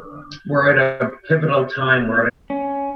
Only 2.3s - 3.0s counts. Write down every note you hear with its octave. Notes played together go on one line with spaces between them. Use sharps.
C#4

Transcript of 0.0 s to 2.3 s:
we're at a pivotal time. We're